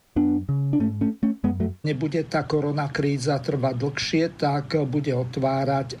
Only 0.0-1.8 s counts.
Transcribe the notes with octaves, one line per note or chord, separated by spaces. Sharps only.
F#2 B3 D4
C#3
D4
G#2 A3 C#4
A3 C#4
A3 C#4
F#2 G#3 B3
F#3 A3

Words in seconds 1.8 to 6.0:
nebude tá korona kríza trvať dlhšie, tak bude otvárať